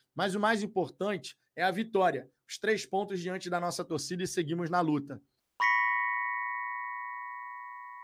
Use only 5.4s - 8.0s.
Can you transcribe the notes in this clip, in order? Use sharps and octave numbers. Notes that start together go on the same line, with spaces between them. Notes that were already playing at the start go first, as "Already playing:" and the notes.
B5 C#6 A#6 B6 C#7